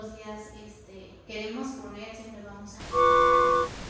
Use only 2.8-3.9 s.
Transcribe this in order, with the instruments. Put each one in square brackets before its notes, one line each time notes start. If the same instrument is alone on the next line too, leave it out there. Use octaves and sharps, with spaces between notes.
[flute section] F4 B4 C#6 D6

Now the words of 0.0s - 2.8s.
los días este, queremos poner, siempre vamos,